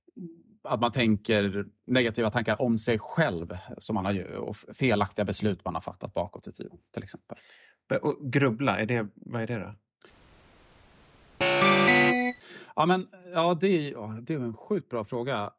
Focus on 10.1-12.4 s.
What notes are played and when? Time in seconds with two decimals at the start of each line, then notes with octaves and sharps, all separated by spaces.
11.41 F4 C#5
11.62 G3 D6
11.88 B3 B6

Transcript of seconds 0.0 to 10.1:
att man tänker negativa tankar om sig själv som man har, ju- och felaktiga beslut man har fattat bakåt i tiden. till exempel. Och grubbla, är det, vad är det då?